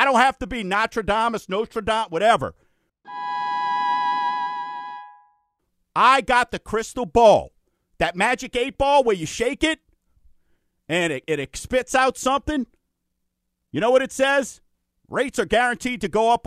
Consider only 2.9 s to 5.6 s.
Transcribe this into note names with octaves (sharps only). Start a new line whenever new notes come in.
G#5 B5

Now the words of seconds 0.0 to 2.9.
don't have to be Nostradamus, Nostradamus, whatever.